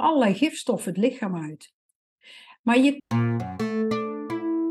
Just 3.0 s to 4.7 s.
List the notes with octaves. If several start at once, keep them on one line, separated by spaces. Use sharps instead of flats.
A#2
F#2
A3
D4
E4